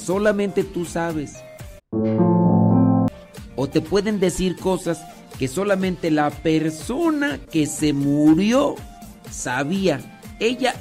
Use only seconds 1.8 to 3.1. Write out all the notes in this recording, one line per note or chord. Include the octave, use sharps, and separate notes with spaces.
A2
F3
A1
C4